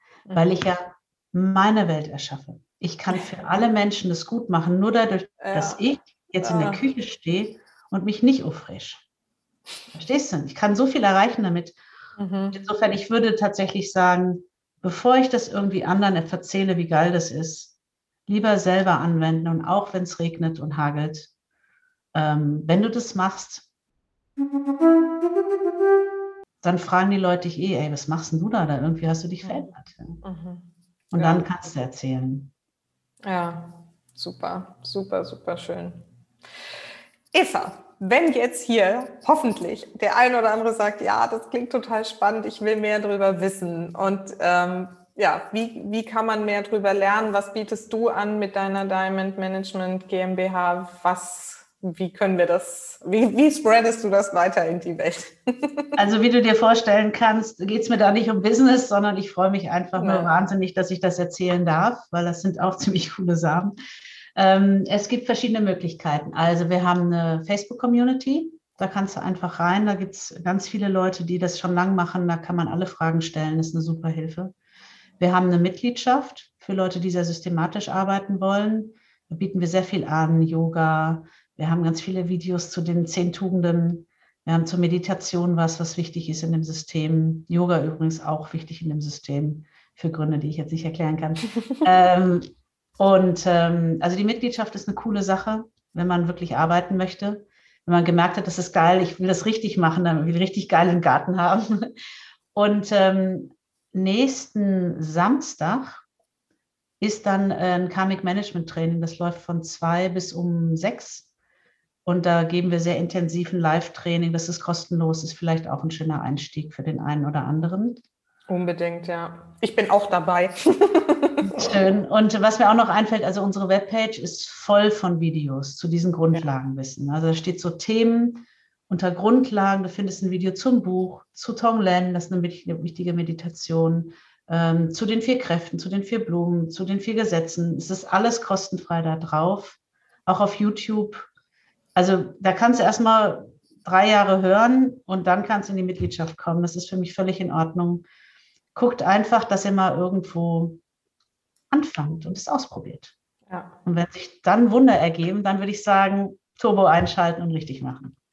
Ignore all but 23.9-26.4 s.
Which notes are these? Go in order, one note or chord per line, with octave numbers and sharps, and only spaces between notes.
C#4
C#4
C#4
E4
F4
G4
G4
F4
G4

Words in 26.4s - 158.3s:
dann fragen die Leute dich eh, ey, was machst denn du da? Da irgendwie hast du dich verändert. Mhm. Und ja. dann kannst du erzählen. Ja, super, super, super schön. Eva, wenn jetzt hier hoffentlich der ein oder andere sagt, ja, das klingt total spannend, ich will mehr darüber wissen und ähm, ja, wie, wie kann man mehr darüber lernen? Was bietest du an mit deiner Diamond Management GmbH? Was, wie können wir das, wie, wie spreadest du das weiter in die Welt? Also wie du dir vorstellen kannst, geht es mir da nicht um Business, sondern ich freue mich einfach ja. nur wahnsinnig, dass ich das erzählen darf, weil das sind auch ziemlich coole Sachen. Ähm, es gibt verschiedene Möglichkeiten. Also wir haben eine Facebook-Community, da kannst du einfach rein, da gibt es ganz viele Leute, die das schon lang machen, da kann man alle Fragen stellen, das ist eine super Hilfe. Wir haben eine Mitgliedschaft für Leute, die sehr systematisch arbeiten wollen. Da bieten wir sehr viel an, Yoga. Wir haben ganz viele Videos zu den zehn Tugenden. Wir haben zur Meditation was, was wichtig ist in dem System. Yoga übrigens auch wichtig in dem System, für Gründe, die ich jetzt nicht erklären kann. ähm, und ähm, also die Mitgliedschaft ist eine coole Sache, wenn man wirklich arbeiten möchte. Wenn man gemerkt hat, das ist geil, ich will das richtig machen, dann will ich richtig geilen Garten haben. Und ähm, nächsten Samstag ist dann ein Karmic Management Training. Das läuft von zwei bis um sechs. Und da geben wir sehr intensiven Live-Training. Das ist kostenlos, ist vielleicht auch ein schöner Einstieg für den einen oder anderen. Unbedingt, ja. Ich bin auch dabei. Schön. Und was mir auch noch einfällt, also unsere Webpage ist voll von Videos zu diesen Grundlagenwissen. Also da steht so Themen unter Grundlagen. Du findest ein Video zum Buch, zu Tonglen, das ist eine wichtige Meditation, ähm, zu den vier Kräften, zu den vier Blumen, zu den vier Gesetzen. Es ist alles kostenfrei da drauf, auch auf YouTube. Also da kannst du erstmal drei Jahre hören und dann kannst du in die Mitgliedschaft kommen. Das ist für mich völlig in Ordnung. Guckt einfach, dass ihr mal irgendwo anfangt und es ausprobiert. Ja. Und wenn sich dann Wunder ergeben, dann würde ich sagen, Turbo einschalten und richtig machen.